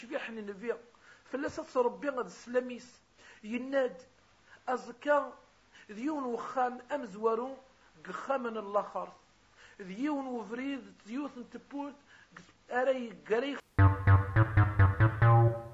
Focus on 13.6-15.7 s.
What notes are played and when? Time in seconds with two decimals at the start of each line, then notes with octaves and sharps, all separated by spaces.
13.79 G2
14.07 G2
14.36 A2
14.57 G#2
14.79 G2
15.00 A2
15.22 A#2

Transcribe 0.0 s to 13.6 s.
في حني نبيع. فلاسة ربي غد السلاميس يناد. أزكا. ديون وخام أمزورو قخامن الآخر ديون وفريد. ديوث نتبوت أري قريخ